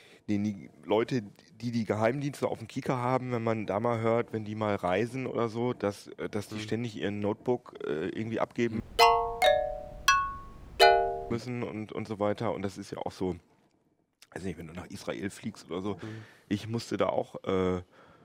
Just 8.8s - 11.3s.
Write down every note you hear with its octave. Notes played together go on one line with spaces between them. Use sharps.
A#4 F5 A5 A#5 C#6 F7
D5 D#5 F#5
C#6 F#6 G#6 E7
G4 A#4 D#5 F5 G#5 F#6